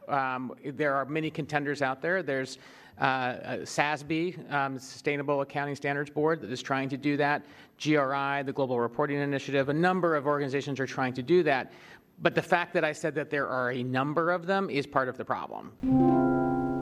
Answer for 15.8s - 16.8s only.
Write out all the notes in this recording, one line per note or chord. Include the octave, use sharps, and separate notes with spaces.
C4
C#3
F4
E4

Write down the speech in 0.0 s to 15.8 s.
Um, there are many contenders out there. There's uh, uh SASB, um, Sustainable Accounting Standards Board, that is trying to do that. GRI, the Global Reporting Initiative, a number of organizations are trying to do that. But the fact that I said that there are a number of them is part of the problem.